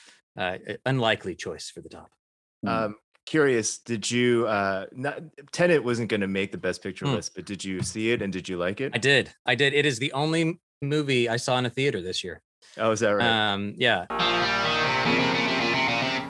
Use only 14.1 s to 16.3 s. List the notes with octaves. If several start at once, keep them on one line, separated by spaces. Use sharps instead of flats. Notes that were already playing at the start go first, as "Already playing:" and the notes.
Already playing: A#1 A#2 G4
F3
G3
D#3
C3
F2 A#2 C#3 F3 A#3 C#4
C3
A#2
C3
A#2
C3
A#2
C3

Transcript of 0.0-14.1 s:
uh, unlikely choice for the top. Um, curious, did you? Uh, not Tenet wasn't going to make the best picture Hmm. list, but did you see it and did you like it? I did, I did. It is the only movie I saw in a theater this year. Oh, is that right? Um, yeah.